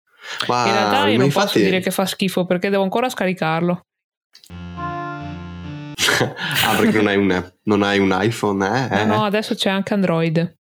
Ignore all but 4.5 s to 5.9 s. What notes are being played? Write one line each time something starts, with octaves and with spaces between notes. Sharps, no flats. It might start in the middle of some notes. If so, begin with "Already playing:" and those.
Already playing: F2
D3 F4
F2
D3